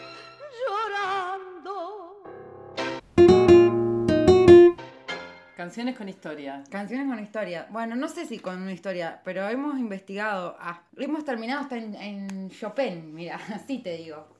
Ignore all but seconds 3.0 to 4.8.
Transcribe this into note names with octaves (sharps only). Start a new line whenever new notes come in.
F4
A#2 G#3 F#4
F4
D#4
F#4
F4